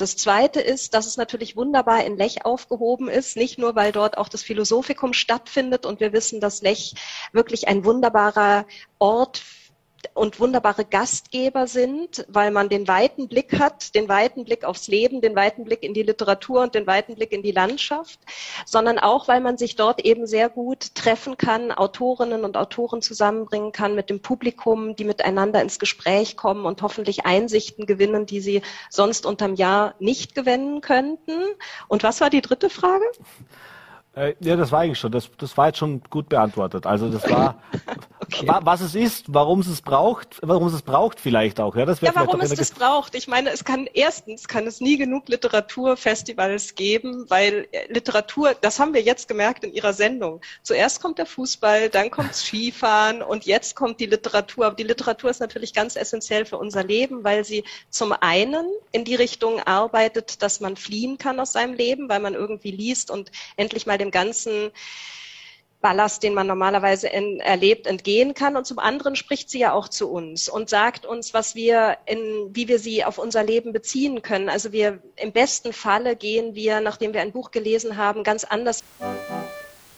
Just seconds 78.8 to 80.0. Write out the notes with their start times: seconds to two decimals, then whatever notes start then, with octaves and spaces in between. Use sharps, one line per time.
79.01 G2 G3 B3 D5
79.29 E3 G3 B3